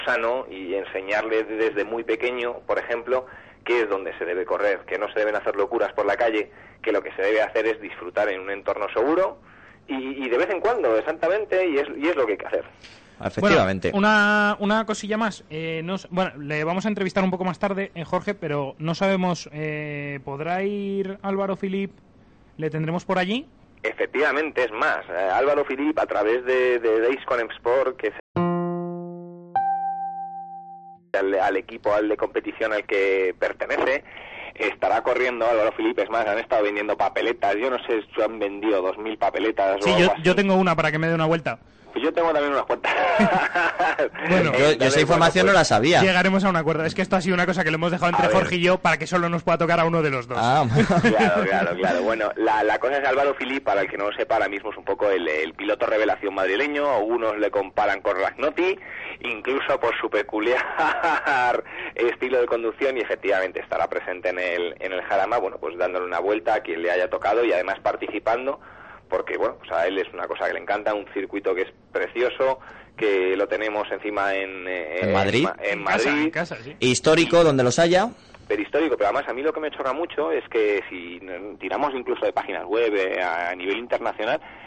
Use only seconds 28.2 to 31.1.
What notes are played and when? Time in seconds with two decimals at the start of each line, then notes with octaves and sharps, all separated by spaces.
28.36 F3
29.56 G5